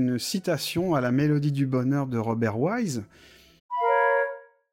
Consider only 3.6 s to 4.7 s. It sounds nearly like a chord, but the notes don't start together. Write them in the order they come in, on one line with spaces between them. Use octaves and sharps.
B5 F5 A#4 C#5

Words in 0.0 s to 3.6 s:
une citation à la mélodie du bonheur de Robert Wise.